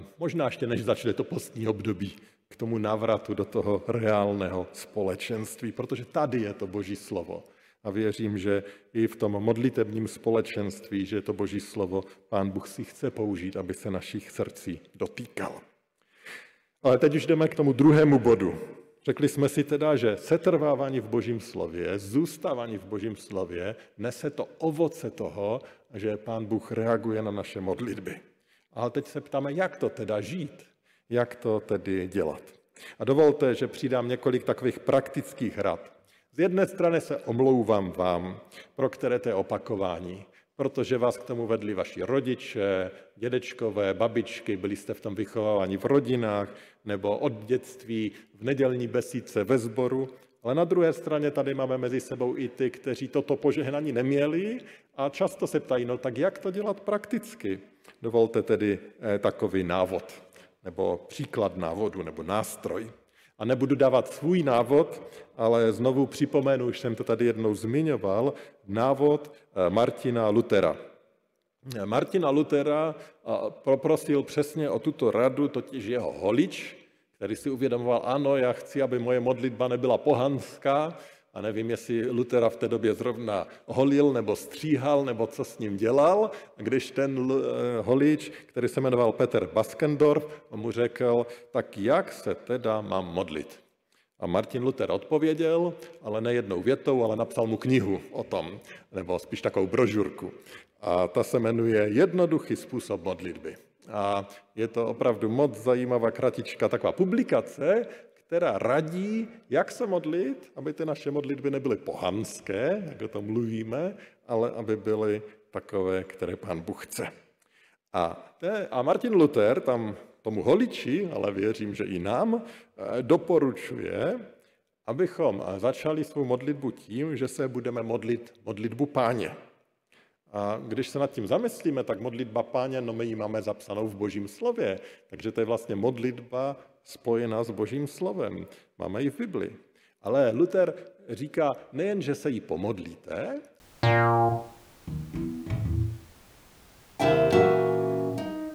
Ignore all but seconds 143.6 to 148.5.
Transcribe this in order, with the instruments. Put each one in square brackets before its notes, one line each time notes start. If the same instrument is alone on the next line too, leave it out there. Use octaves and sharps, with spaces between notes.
[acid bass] A#2
[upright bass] D#2
B3 E4
G#2 C3
E2 A2
[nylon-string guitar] D#2 C3 E4 E5 G5
A#2 E3 C#4 F#4 E5
D#4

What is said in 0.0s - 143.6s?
možná ještě než začne to postní období, k tomu návratu do toho reálného společenství, protože tady je to Boží slovo. A věřím, že i v tom modlitebním společenství, že to Boží slovo Pán Bůh si chce použít, aby se našich srdcí dotýkal. Ale teď už jdeme k tomu druhému bodu. Řekli jsme si teda, že setrvávání v Božím slově, zůstávání v Božím slově, nese to ovoce toho, že Pán Bůh reaguje na naše modlitby. Ale teď se ptáme, jak to teda žít, jak to tedy dělat. A dovolte, že přidám několik takových praktických rad. Z jedné strany se omlouvám vám, pro které to je opakování. Protože vás k tomu vedli vaši rodiče, dědečkové, babičky, byli jste v tom vychováváni v rodinách nebo od dětství v nedělní besídce ve sboru. Ale na druhé straně tady máme mezi sebou i ty, kteří toto požehnání neměli a často se ptají, no tak jak to dělat prakticky? Dovolte tedy eh, takový návod, nebo příklad návodu, nebo nástroj. A nebudu dávat svůj návod, ale znovu připomenu, už jsem to tady jednou zmiňoval, návod eh, Martina Lutera. Martina Lutera eh, poprosil přesně o tuto radu, totiž jeho holič, který si uvědomoval, ano, já chci, aby moje modlitba nebyla pohanská, a nevím, jestli Lutera v té době zrovna holil nebo stříhal, nebo co s ním dělal. Když ten eh, holič, který se jmenoval Peter Baskendorf, mu řekl, tak jak se teda mám modlit? A Martin Luther odpověděl, ale ne jednou větou, ale napsal mu knihu o tom, nebo spíš takovou brožurku. A ta se jmenuje Jednoduchý způsob modlitby. A je to opravdu moc zajímavá kratička taková publikace, která radí, jak se modlit, aby ty naše modlitby nebyly pohanské, jak o tom mluvíme, ale aby byly takové, které pán Bůh chce. A, te, a Martin Luther tam tomu holiči, ale věřím, že i nám, eh, doporučuje, abychom začali svou modlitbu tím, že se budeme modlit modlitbu páně. A když se nad tím zamyslíme, tak modlitba páně, no my ji máme zapsanou v božím slově. Takže to je vlastně modlitba spojená s božím slovem. Máme ji v Bibli. Ale Luther říká nejen, že se jí pomodlíte,